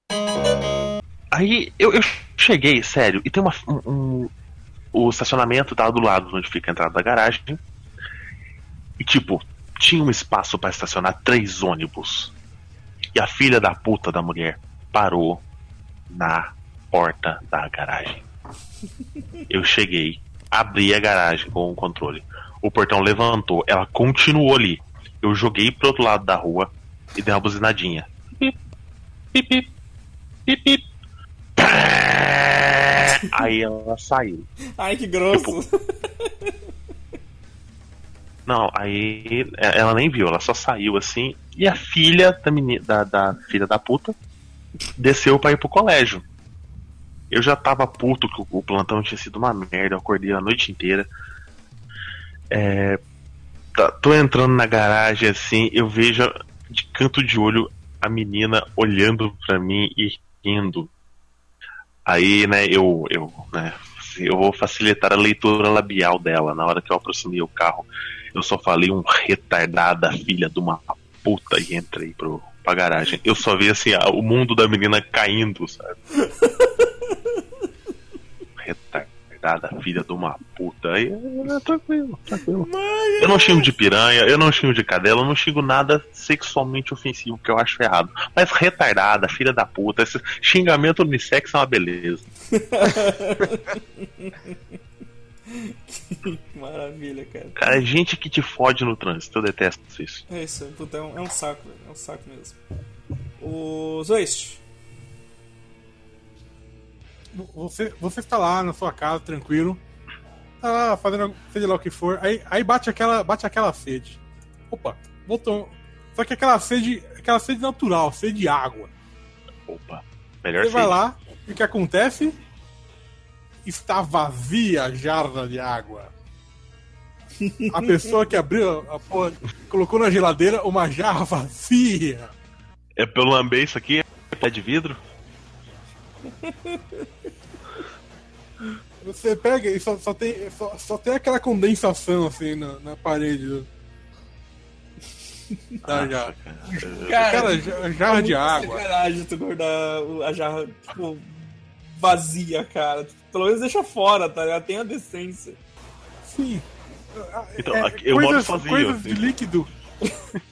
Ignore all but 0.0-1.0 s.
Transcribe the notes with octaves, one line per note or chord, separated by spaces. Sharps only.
G#3 G#5 B5
G#5 B5
C#2
B4 D5
G#3